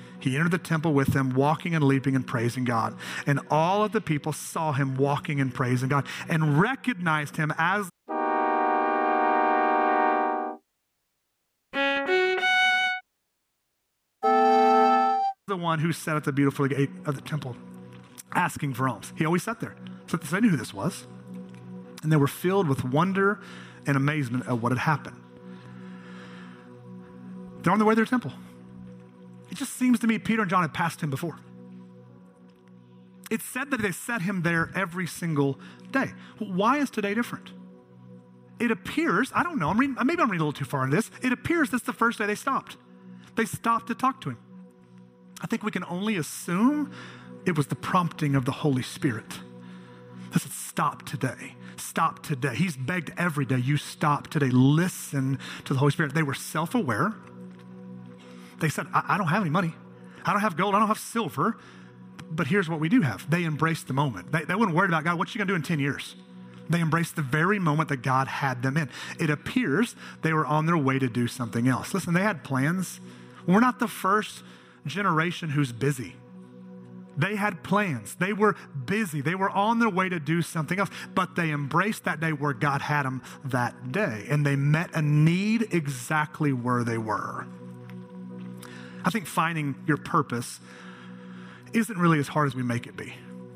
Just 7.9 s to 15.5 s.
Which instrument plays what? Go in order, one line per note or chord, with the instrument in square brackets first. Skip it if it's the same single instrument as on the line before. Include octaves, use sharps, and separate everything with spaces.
[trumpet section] A#3 B3 D#4 F#4 G4
[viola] C#4
F#4
F#5
[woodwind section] A3 B3 A4 [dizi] G5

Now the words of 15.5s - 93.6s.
the one who sat at the beautiful gate of the temple asking for alms. He always sat there. So they knew who this was. And they were filled with wonder and amazement at what had happened. They're on their way to their temple. It just seems to me Peter and John had passed him before. It's said that they set him there every single day. Why is today different? It appears, I don't know, I'm reading, maybe I'm reading a little too far into this. It appears that's the first day they stopped. They stopped to talk to him. I think we can only assume it was the prompting of the Holy Spirit. They said, Stop today. Stop today. He's begged every day, you stop today. Listen to the Holy Spirit. They were self aware. They said, I, I don't have any money. I don't have gold. I don't have silver. But here's what we do have. They embraced the moment. They, they weren't worried about God, what you going to do in 10 years? They embraced the very moment that God had them in. It appears they were on their way to do something else. Listen, they had plans. We're not the first generation who's busy. They had plans. They were busy. They were on their way to do something else, but they embraced that day where God had them that day, and they met a need exactly where they were. I think finding your purpose isn't really as hard as we make it be.